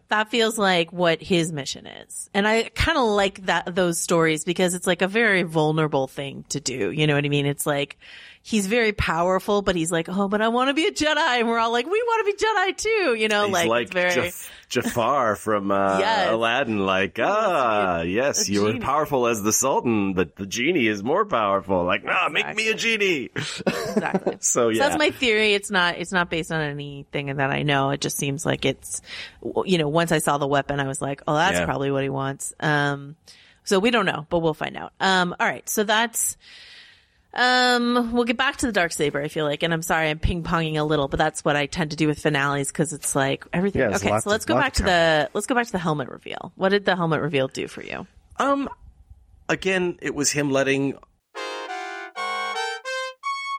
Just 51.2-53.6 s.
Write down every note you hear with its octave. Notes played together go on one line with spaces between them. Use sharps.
D#4 F4 F#4 G#4 A#4 C5
E4 F4 G4 F#5
G#3 A#4 C5 F#5 G5 C#6
A4 A#4 G5
C5
C#6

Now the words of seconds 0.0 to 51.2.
That feels like what his mission is. And I kind of like that, those stories because it's like a very vulnerable thing to do. You know what I mean? It's like, he's very powerful, but he's like, oh, but I want to be a Jedi. And we're all like, we want to be Jedi too. You know, He's like, like, it's very, Jaf- Jafar from uh, Yes. Aladdin. Like, ah, yes, a you were genie. powerful as the Sultan, but the genie is more powerful. Like, nah, make me a genie. exactly. So yeah, that's my theory. It's not. It's not based on anything that I know. It just seems like it's. You know, once I saw the weapon, I was like, "Oh, that's Yeah. probably what he wants." Um, so we don't know, but we'll find out. Um, all right. So that's. Um, we'll get back to the dark saber. I feel like, and I'm sorry, I'm ping ponging a little, but that's what I tend to do with finales because it's like everything. Yeah, okay, so let's of- go back to to the let's go back to the helmet reveal. What did the helmet reveal do for you? Um, again, it was him letting